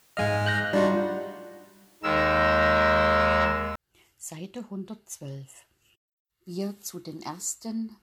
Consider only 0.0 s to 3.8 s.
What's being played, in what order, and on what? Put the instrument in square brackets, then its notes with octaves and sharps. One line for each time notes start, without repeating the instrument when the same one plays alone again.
[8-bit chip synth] G#2 G#3 F6 [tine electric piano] D#5 F5 G#5
[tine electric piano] F#6 G6 A#6
[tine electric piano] G3 F4 [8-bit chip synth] D4 D#4 F#4
[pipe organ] D#2 D#3 G#3 A#4 E6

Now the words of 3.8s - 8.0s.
Seite 112 wir zu den Ersten